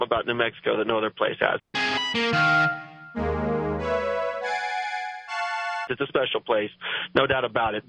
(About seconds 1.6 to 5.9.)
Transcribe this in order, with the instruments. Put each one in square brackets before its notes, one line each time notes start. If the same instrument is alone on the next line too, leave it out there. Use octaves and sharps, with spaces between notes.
[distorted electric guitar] C3 G#4
B5
A#3
[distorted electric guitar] D#3 [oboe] F5
[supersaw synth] D#2 G#3 A#3
B4 C#5 E5
F#5 G#5 G#6 A6 C7 D7
F5 A5 C#6 F#6 C7 E7